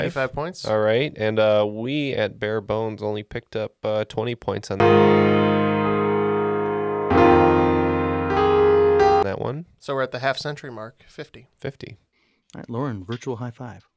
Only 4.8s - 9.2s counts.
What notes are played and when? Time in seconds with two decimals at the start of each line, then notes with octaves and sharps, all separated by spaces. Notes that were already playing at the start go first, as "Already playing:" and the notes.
Already playing: G#2 D#3 F4
5.85 G#4
7.10 F2 G4
7.15 D#3 F4
7.25 G4
8.30 G4
8.37 G#4
9.00 G4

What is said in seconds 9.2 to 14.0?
that one. So we're at the half century mark, 50. 50. All right, Lauren, virtual high five.